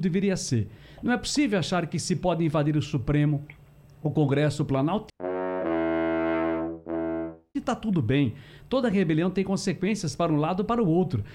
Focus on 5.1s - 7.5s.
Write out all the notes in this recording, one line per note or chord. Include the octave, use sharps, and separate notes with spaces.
F#2
E2
E2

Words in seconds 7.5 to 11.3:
e está tudo bem. Toda rebelião tem consequências para um lado ou para o outro.